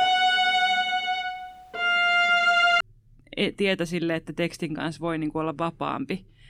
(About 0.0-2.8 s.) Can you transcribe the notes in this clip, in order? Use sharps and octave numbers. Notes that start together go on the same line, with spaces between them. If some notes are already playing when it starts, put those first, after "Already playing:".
Already playing: F#5
F5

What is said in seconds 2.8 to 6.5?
e, tietä sille, että tekstin kanssa voi niin kuin olla vapaampi.